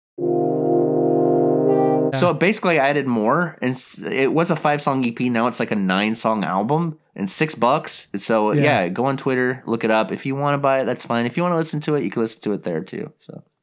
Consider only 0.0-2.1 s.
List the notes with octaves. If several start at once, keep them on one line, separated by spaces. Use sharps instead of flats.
C3 D#3 F4
F4
G4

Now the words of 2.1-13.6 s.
So basically, I added more, and it was a five song EP. Now it's like a nine song album and six bucks. So Yeah. yeah. go on Twitter, look it up. If you want to buy it, that's fine. If you want to listen to it, you can listen to it there too. So